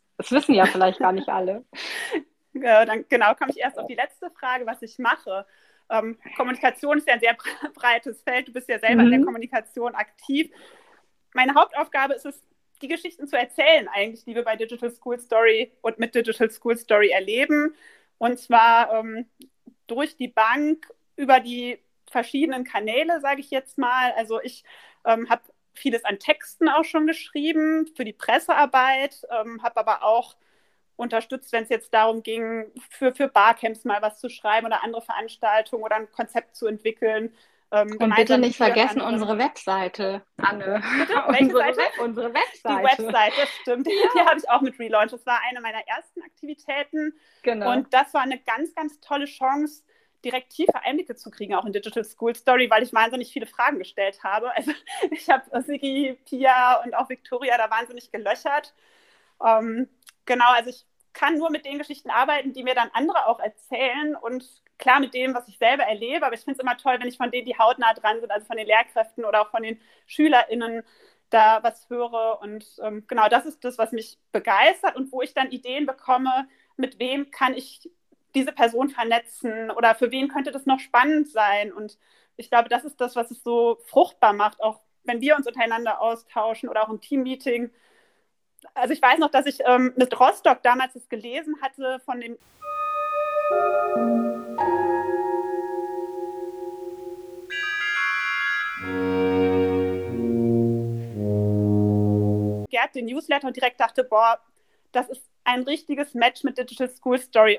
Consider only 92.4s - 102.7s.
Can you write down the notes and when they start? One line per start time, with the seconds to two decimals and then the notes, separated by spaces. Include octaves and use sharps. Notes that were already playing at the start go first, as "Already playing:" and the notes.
92.63 D5 D#6
93.50 F#4 G#4 F5
93.96 A#3
94.58 F4 F#4 C5 G#5 A#5
97.50 G6 G#6 B6 D7 F7 F#7
97.63 D#6
97.81 F6 G#6 B6 C7 D7 F7
97.94 C#6 E6 F#6 C7 D7
98.20 G#6
98.39 F#6 G#6 D7
98.82 F#2 F#4 A#4
100.07 A#2
101.13 G#2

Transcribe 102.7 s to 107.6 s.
Gerd, den Newsletter und direkt dachte, boah, das ist ein richtiges Match mit Digital School Story.